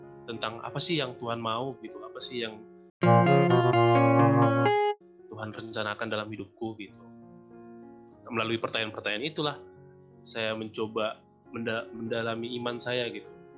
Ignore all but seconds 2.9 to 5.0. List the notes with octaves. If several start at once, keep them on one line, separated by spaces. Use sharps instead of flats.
A#2 F3
C#3 F4
B2 F4
B2
A#2 F4
C#4
C#3
C#4
G#4